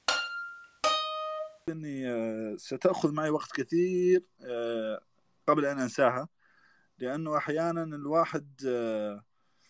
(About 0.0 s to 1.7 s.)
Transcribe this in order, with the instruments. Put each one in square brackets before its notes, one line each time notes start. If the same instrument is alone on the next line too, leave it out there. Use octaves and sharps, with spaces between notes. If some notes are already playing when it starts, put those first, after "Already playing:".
[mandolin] F6
D#5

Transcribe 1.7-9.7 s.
إني آه، ستأخذ معي وقت كثير آه، قبل أن أنساها لأنه أحيانا الواحد